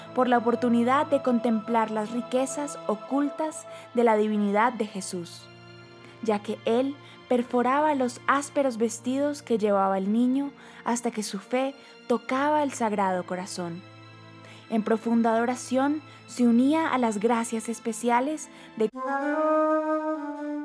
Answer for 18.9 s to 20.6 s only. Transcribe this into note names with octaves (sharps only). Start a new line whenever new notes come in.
C4
C#4
D4
D#4
D4
D4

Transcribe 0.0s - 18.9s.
por la oportunidad de contemplar las riquezas ocultas de la divinidad de Jesús, ya que Él perforaba los ásperos vestidos que llevaba el niño hasta que su fe tocaba el sagrado corazón. En profunda adoración se unía a las gracias especiales de